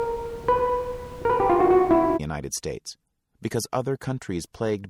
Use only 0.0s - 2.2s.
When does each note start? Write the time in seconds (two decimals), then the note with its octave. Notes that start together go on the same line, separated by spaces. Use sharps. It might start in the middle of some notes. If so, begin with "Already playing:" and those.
Already playing: A#4
0.48 B4
1.25 A#4
1.30 B4
1.40 G4
1.50 F4
1.60 F#4
1.70 F#4
1.91 E4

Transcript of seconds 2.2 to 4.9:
United States, because other countries plagued